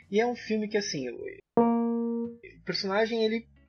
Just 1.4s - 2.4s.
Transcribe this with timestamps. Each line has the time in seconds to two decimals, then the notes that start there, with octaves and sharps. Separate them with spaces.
1.57 A#3 A#4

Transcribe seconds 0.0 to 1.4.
E é um filme que, assim, o